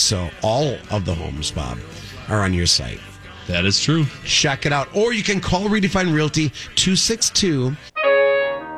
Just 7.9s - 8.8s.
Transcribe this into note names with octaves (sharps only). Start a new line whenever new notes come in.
D#5
C#3 G#4 C#5
D#2
D#4